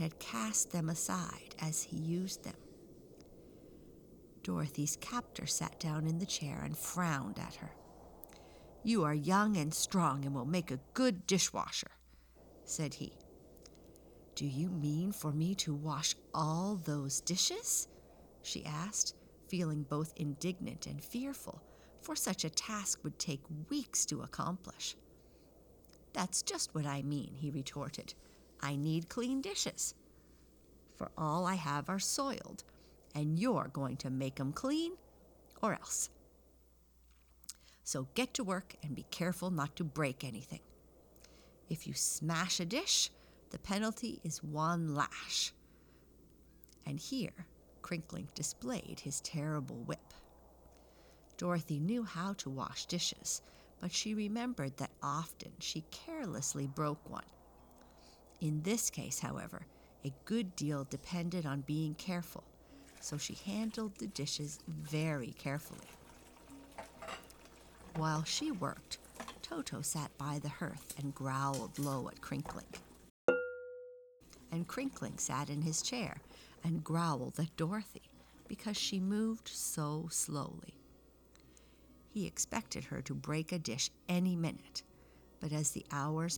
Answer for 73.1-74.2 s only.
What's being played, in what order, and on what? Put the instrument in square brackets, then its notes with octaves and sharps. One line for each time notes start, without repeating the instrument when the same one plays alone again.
[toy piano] B4